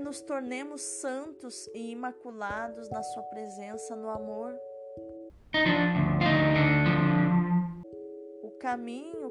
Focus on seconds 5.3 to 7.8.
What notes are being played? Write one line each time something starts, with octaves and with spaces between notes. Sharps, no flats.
D#4
F3 D4
D2
F4
D2 D#4
D3
F3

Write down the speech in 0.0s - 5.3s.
nos tornemos santos e imaculados na sua presença no amor.